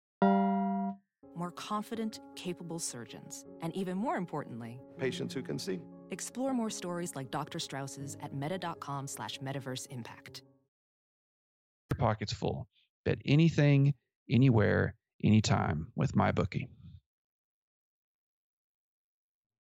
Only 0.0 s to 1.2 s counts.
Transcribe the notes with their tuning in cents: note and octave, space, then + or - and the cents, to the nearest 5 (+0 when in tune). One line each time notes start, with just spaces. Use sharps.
G3 +0 F5 +0 A#5 +45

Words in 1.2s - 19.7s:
More confident, capable surgeons. And even more importantly, Patients who can see. explore more stories like Dr. Strauss's at meta.com slash metaverse impact. your pockets full. Bet anything, anywhere, anytime with MyBookie.